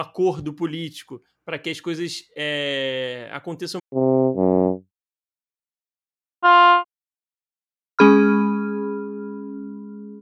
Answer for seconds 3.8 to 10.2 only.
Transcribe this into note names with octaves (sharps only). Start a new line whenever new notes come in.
C3
F#2
F4
G#3 C#4 G#4 B5 F6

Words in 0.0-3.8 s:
acordo político, para que as coisas é, aconteçam